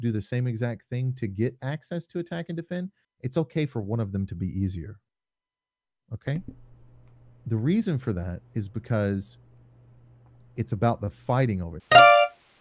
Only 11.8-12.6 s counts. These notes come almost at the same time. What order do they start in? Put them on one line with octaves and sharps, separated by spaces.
D#5 F5 D5